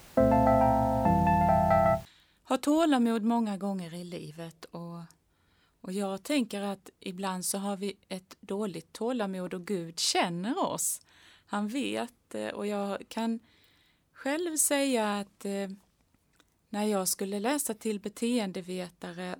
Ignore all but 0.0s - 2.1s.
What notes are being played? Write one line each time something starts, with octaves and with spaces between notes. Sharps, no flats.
C2 A#2 A3 C4 C5 E5
F5 A5
E5 G5
G5 A#5
G1 F2 E3 G3 F5 A5
F5 A5
F5
E5 G5
E5 G5
E5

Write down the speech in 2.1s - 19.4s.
ha tålamod många gånger i livet och, och jag tänker att ibland så har vi ett dåligt tålamod och Gud känner oss. Han vet eh, och jag kan själv säga att eh, när jag skulle läsa till beteendevetare